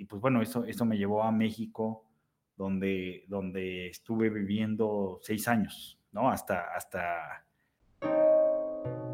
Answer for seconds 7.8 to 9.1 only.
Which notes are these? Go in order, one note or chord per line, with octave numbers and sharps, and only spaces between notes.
C4 D#4 A4 C#5
B2